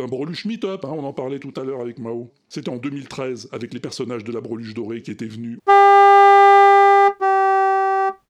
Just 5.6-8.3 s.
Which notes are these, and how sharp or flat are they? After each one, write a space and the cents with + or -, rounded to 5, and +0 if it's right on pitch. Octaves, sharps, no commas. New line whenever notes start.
G4 +30
G4 -25